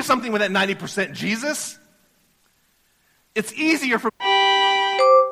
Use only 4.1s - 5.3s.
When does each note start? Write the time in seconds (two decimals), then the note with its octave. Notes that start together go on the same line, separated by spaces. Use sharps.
4.22 G4 G5 B5
4.99 C5 D6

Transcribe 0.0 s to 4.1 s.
something with that 90% Jesus. It's easier for